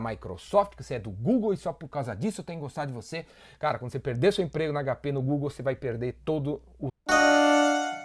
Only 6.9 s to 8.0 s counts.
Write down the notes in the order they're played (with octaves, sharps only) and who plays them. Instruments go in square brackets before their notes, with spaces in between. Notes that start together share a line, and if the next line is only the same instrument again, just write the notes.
[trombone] D4 [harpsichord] F#4 D#5 [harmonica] F5 F#5